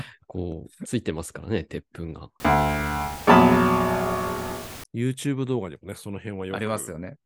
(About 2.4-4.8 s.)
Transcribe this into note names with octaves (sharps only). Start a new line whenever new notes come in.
D2
A#1 E2 F#3 A5 B5 D#6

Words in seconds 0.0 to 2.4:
こう、ついてますからね、鉄粉が。